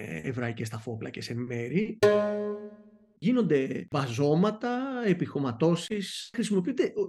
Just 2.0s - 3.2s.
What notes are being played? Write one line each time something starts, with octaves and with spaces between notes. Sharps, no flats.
G#3